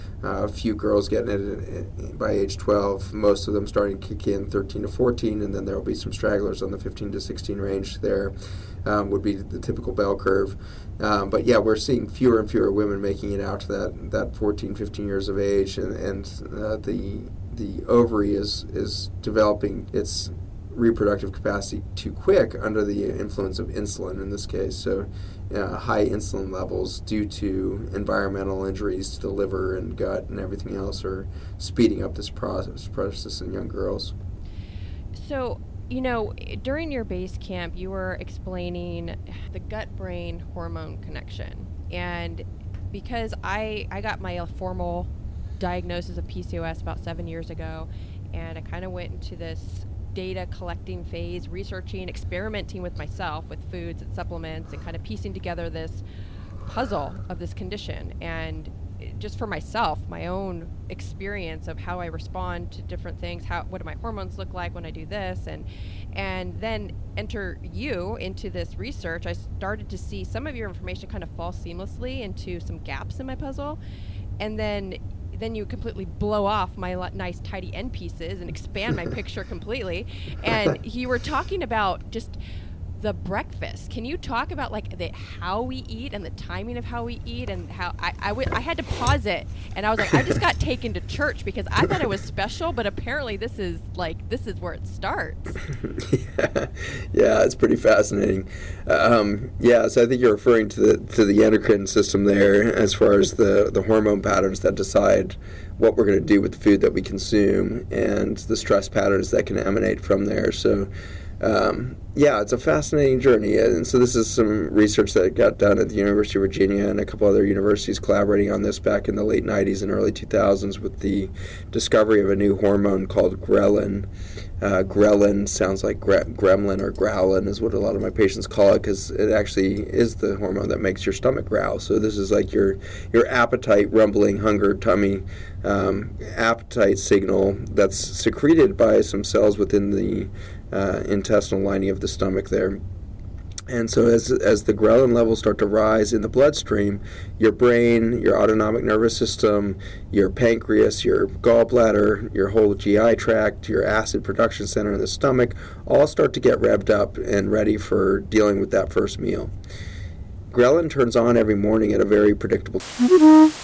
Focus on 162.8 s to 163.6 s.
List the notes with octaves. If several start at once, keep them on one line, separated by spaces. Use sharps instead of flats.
B3
F#4
D#4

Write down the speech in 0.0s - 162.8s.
Uh, a few girls getting it by age 12, most of them starting to kick in 13 to 14, and then there will be some stragglers on the 15 to 16 range there. Um, would be the typical bell curve. Um, but yeah, we're seeing fewer and fewer women making it out to that, that 14, 15 years of age, and, and uh, the the ovary is is developing its reproductive capacity too quick under the influence of insulin in this case. So, uh, high insulin levels due to environmental injuries to the liver and gut and everything else are speeding up this process, process in young girls. So, you know, during your base camp, you were explaining the gut brain hormone connection. And because I, I got my formal diagnosis of PCOS about seven years ago, and I kind of went into this data collecting phase, researching, experimenting with myself with foods and supplements, and kind of piecing together this puzzle of this condition. And just for myself, my own experience of how I respond to different things, how what do my hormones look like when I do this, and and then enter you into this research. I started to see some of your information kind of fall seamlessly into some gaps in my puzzle, and then then you completely blow off my nice tidy end pieces and expand my picture completely. And you were talking about just the breakfast. Can you talk about like the how we eat and the timing of how we eat and how I I, w- I had to pause it and I was like I just got taken to church because I thought it was special, but apparently this is like this is where it starts. yeah. yeah, it's pretty fascinating. Um, yeah, so I think you're referring to the to the endocrine system there as far as the the hormone patterns that decide what we're going to do with the food that we consume and the stress patterns that can emanate from there. So um, yeah, it's a fascinating journey. And so, this is some research that got done at the University of Virginia and a couple other universities collaborating on this back in the late 90s and early 2000s with the discovery of a new hormone called ghrelin. Uh, ghrelin sounds like gre- gremlin or growlin, is what a lot of my patients call it because it actually is the hormone that makes your stomach growl. So, this is like your, your appetite, rumbling, hunger, tummy um, appetite signal that's secreted by some cells within the uh, intestinal lining of the stomach there. And so, as, as the ghrelin levels start to rise in the bloodstream, your brain, your autonomic nervous system, your pancreas, your gallbladder, your whole GI tract, your acid production center in the stomach all start to get revved up and ready for dealing with that first meal. Ghrelin turns on every morning at a very predictable